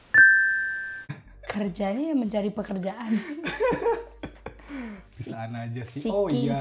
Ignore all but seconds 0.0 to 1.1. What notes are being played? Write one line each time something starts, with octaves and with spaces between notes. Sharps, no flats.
G6 A6